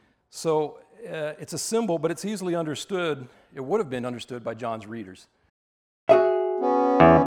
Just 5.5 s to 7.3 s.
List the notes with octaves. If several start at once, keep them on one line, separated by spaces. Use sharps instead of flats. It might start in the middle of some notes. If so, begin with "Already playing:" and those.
F#4 G#4 E5
B3 C#4
E2